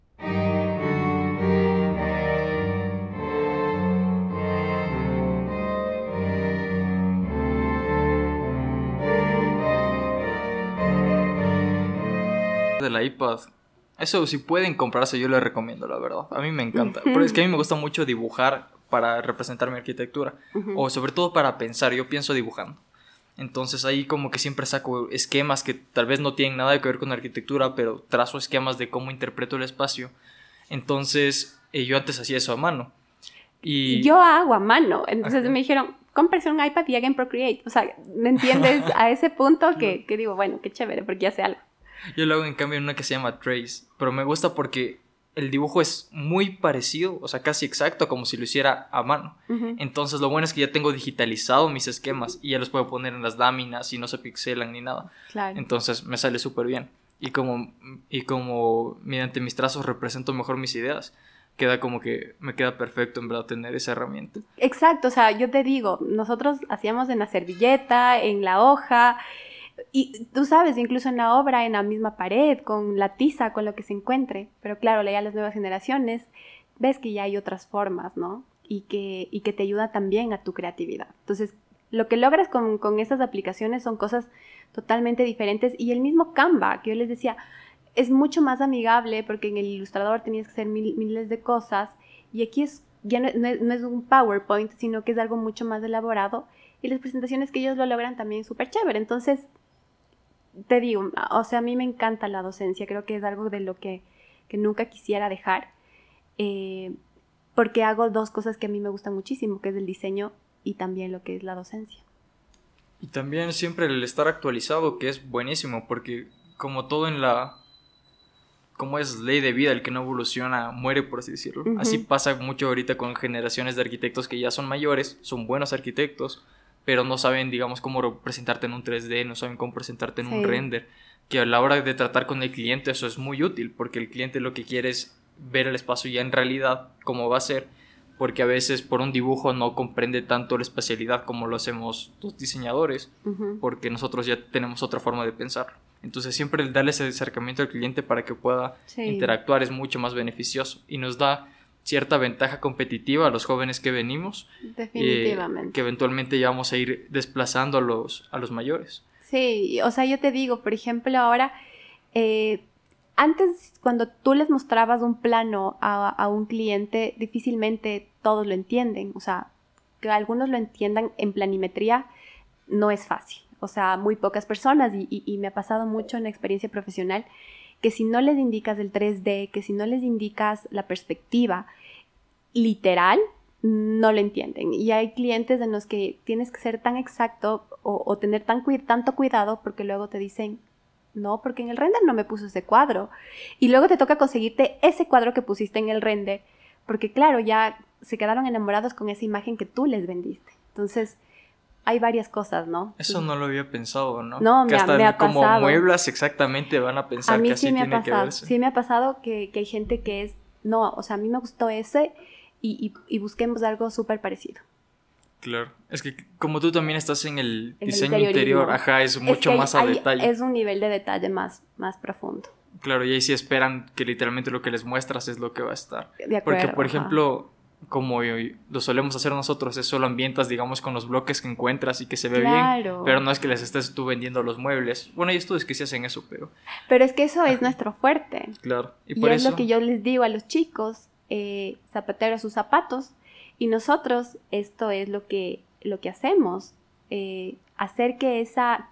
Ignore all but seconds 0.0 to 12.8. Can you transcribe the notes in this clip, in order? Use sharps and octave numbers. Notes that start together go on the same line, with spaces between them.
G2 D#3 F#3 D#4 G4
F#2 D3 G3 F#4 A4
F#2 D#3 F#3 G4 A#4
D#2 D#3 F#3 A#4 D5
G2 F#3
D#2 D3 F#3 A4 C5
F#2 F#3
F#2 D#3 F#3 A4 C5
D2 C3 F#3
A2 G3 C5 D#5
F#2 D#3 G3 A#4 D5
F#2 F#3
D2 C3 G3 A4 C5
D2 D3 F#3
D2 C3 F#3
D2 D3 G3 A#4 D5
D2 C3 G3 C5 D#5
A2 F#3 A#4 D5
D#2 D3 F#3 C5 D#5
C5 D#5
G2 D3 F#3 A#4 D5
A2 F#3 C5 D#5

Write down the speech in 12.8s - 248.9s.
del iPad, eso si pueden comprarse yo les recomiendo, la verdad. A mí me encanta, pero es que a mí me gusta mucho dibujar para representar mi arquitectura o sobre todo para pensar, yo pienso dibujando. Entonces ahí como que siempre saco esquemas que tal vez no tienen nada que ver con arquitectura, pero trazo esquemas de cómo interpreto el espacio. Entonces eh, yo antes hacía eso a mano. Y yo hago a mano. Entonces me dijeron, cómprese un iPad y hagan Procreate. O sea, ¿me entiendes? a ese punto que, que, digo, bueno, qué chévere, porque hace algo. Yo lo hago en cambio en una que se llama Trace, pero me gusta porque el dibujo es muy parecido, o sea, casi exacto, como si lo hiciera a mano. Entonces, lo bueno es que ya tengo digitalizado mis esquemas y ya los puedo poner en las láminas y no se pixelan ni nada. Entonces, me sale súper bien. Y como, y como mediante mis trazos represento mejor mis ideas, queda como que me queda perfecto en verdad tener esa herramienta. Exacto, o sea, yo te digo, nosotros hacíamos en la servilleta, en la hoja, y tú sabes, incluso en la obra, en la misma pared, con la tiza, con lo que se encuentre. Pero claro, leía las nuevas generaciones, ves que ya hay otras formas, ¿no? Y que, y que te ayuda también a tu creatividad. Entonces, lo que logras con, con estas aplicaciones son cosas totalmente diferentes. Y el mismo Canva, que yo les decía, es mucho más amigable porque en el ilustrador tenías que hacer miles de cosas y aquí es ya no, es un PowerPoint, sino que es algo mucho más elaborado y las presentaciones que ellos lo logran también súper chévere. Entonces, te digo, o sea, a mí me encanta la docencia, creo que es algo de lo que, nunca quisiera dejar, eh, porque hago dos cosas que a mí me gustan muchísimo, que es el diseño y también lo que es la docencia. Y también siempre el estar actualizado, que es buenísimo, porque como todo en la como es ley de vida, el que no evoluciona muere, por así decirlo. Así pasa mucho ahorita con generaciones de arquitectos que ya son mayores, son buenos arquitectos, pero no saben, digamos, cómo presentarte en un 3D, no saben cómo presentarte en un render, que a la hora de tratar con el cliente eso es muy útil, porque el cliente lo que quiere es ver el espacio ya en realidad, cómo va a ser, porque a veces por un dibujo no comprende tanto la especialidad como lo hacemos los diseñadores, porque nosotros ya tenemos otra forma de pensar. Entonces siempre el darle ese acercamiento al cliente para que pueda interactuar es mucho más beneficioso y nos da cierta ventaja competitiva a los jóvenes que venimos. Definitivamente. que eventualmente ya vamos a ir desplazando a los, a los mayores. Sí, o sea, yo te digo, por ejemplo, ahora, eh, antes cuando tú les mostrabas un plano a, a un cliente, difícilmente todos lo entienden. O sea, que algunos lo entiendan en planimetría no es fácil o sea, muy pocas personas y, me ha pasado mucho en la experiencia profesional que si no les indicas el 3D, que si no les indicas la perspectiva literal, no lo entienden. Y hay clientes en los que tienes que ser tan exacto o, tener tan, tanto cuidado porque luego te dicen, no, porque en el render no me puso ese cuadro. Y luego te toca conseguirte ese cuadro que pusiste en el render, porque claro, ya se quedaron enamorados con esa imagen que tú les vendiste. Entonces, hay varias cosas, ¿no? Eso no lo había pensado, ¿no? No, que me, hasta ha, como mueblas exactamente van a pensar que así sí me tiene ha pasado, que verse. Sí me ha pasado que, hay gente que es, no, o sea, a mí me gustó ese y, busquemos algo súper parecido. Claro, es que como tú también estás en el diseño interior, ajá, es mucho más a detalle. Es un nivel de detalle más, más profundo. Claro, y ahí sí esperan que literalmente lo que les muestras es lo que va a estar. De acuerdo, Porque, por ejemplo, como lo solemos hacer nosotros, es solo ambientas, digamos, con los bloques que encuentras y que se ve bien, pero no es que les estés tú vendiendo los muebles. Bueno, hay estudios que sí hacen eso, pero... Pero es que eso es nuestro fuerte. Claro. Y, por es lo que yo les digo a los chicos, eh, zapateros sus zapatos, y nosotros esto es lo que, lo que hacemos, eh, hacer que, esa,